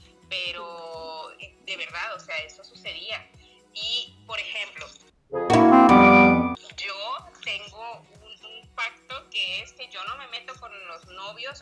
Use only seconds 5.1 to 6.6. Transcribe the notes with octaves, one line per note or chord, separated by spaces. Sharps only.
F2 C#3 G#4
A#3 D4 E4 F#4
C4
F2 G3 B3 D6